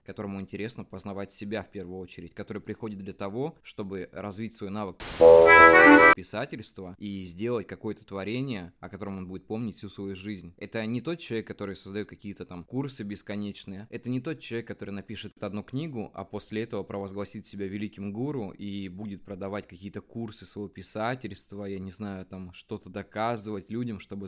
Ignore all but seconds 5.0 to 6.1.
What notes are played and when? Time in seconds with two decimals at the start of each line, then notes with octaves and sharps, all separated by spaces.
5.21 E2
5.47 E4
5.59 E2
5.72 F#4
5.79 G4
5.86 D4 F#4
5.97 E4 G4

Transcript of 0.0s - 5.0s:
которому интересно познавать себя в первую очередь, который приходит для того, чтобы развить свой навык